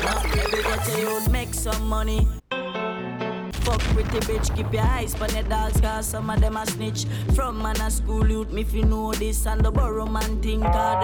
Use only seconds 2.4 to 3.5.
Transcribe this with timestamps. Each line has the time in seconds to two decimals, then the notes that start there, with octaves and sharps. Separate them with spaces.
2.52 F#3 C4 C5
2.74 F#3 A3 A4
2.98 B2
3.21 F#3 A3 A4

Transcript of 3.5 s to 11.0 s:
Fuck pretty bitch, keep your eyes on the dogs, cause some of them a snitch. From man a school youth, me you know this, and the borrow man thing, cause